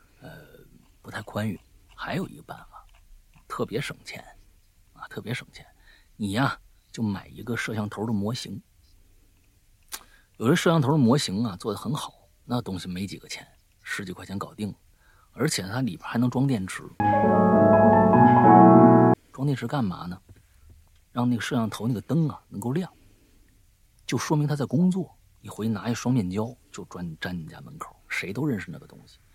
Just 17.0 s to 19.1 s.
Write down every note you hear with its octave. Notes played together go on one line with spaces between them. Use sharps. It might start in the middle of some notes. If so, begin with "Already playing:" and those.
Already playing: G#2 G#5
C#5
F#3 A3
D#5
G#2 E5
G#5
F#3 A3
A5
B2 G#5
G#5
F#3 A3 E4 F#5
B2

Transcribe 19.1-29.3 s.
装电池干嘛呢？让那个摄像头那个灯啊能够亮，就说明他在工作。你回去拿一双面胶，就专粘你家门口，谁都认识那个东西。